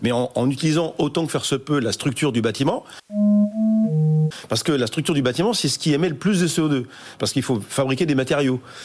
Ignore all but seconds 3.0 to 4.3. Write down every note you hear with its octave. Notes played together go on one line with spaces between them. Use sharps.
G#3
A3
D#3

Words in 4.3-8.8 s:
parce que la structure du bâtiment, c'est ce qui émet le plus de CO2, parce qu'il faut fabriquer des matériaux.